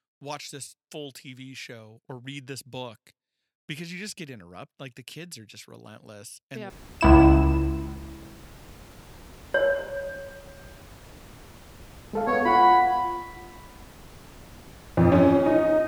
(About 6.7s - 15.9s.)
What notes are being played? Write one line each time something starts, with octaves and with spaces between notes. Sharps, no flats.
C#2 E4 E7
C#5
G#3 A4 F5
B3 C#5
F4 F#5 B5
F2
C#4
D#4